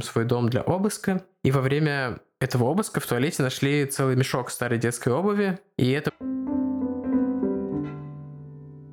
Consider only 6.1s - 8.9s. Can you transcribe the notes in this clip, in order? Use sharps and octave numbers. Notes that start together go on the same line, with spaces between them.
C4
D4
C4
B3
C4
B3
G3
D3